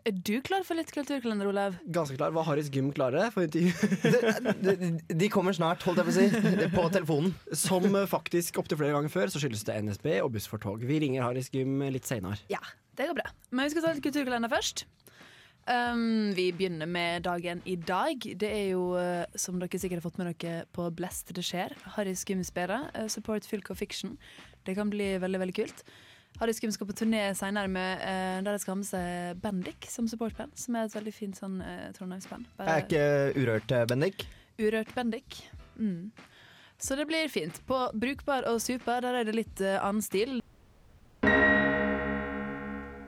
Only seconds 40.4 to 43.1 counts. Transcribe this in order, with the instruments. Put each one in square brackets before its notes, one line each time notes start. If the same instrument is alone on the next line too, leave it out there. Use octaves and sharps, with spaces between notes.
[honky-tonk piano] C#2 A#6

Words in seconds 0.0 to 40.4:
Er du klar for litt kulturkalender, Olav? Ganske klar. Var Harris Gym klare for intervju? De kommer snart, holdt jeg på å si. På telefonen. Som faktisk opptil flere ganger før, så skyldes det NSB og Buss for tog. Vi ringer Harris Gym litt seinere. Ja, det går bra. Men vi skal ta litt kulturkalender først. Um, vi begynner med dagen i dag. Det er jo, eh, som dere sikkert har fått med dere på Blest det skjer, Harry Skum spiller. support Fylke og Fiction. Det kan bli veldig veldig kult. Harry Skum skal på turné senere med, uh, der de skal ha med seg Bendik som supportband. Som er et veldig fint sånn uh, trondheimsband. Bare... er ikke urørt, eh, Bendik. Urørt Bendik. Mm. Så det blir fint. På Brukbar og Super der er det litt uh, annen stil.